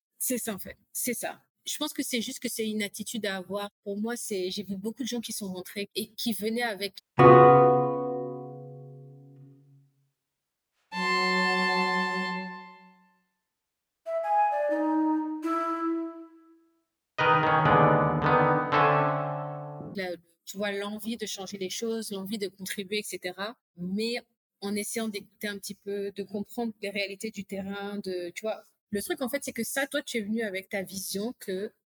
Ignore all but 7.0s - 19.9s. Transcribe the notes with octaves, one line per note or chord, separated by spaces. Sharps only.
C#3 B3 F4 F#4
F#3 A5 C6
E5
G#5
D5
D#4
E4
D#3 A#4 B4 D#5
D#3 C#4
D#2 D3 G#3 B3 D5
D3 D#3 B3
D3 C4 C#4 A4 E5 G#5